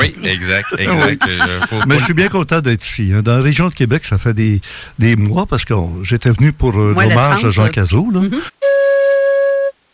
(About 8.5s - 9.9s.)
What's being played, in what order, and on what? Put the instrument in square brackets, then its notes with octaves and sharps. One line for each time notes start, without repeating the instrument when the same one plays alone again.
[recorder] C#5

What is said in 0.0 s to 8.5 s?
Oui, exact, Oui. exact. Mais je suis bien content d'être ici. hein. Dans la région de Québec, ça fait des, des mois parce que j'étais venu pour euh, l'hommage à 30, Jean là. Cazot, là,